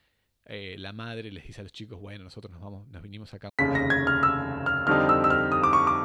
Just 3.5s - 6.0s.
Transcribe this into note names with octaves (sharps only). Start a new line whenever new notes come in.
F1 D#2 C#3 B6
A#6
G#6
F6
E6
F6
F2 D3 G3 C4 D#4 F6
E6
E6
F6
D#6
D6
C#6
D6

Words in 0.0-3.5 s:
eh, la madre les dice a los chicos, bueno, nosotros nos vamos, nos vinimos acá